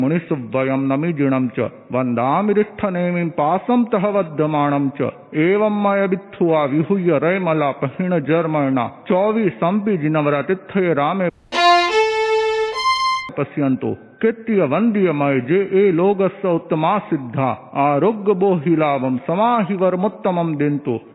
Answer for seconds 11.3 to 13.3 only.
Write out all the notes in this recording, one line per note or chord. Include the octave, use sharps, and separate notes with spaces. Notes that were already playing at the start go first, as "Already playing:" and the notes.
F4
A4
C6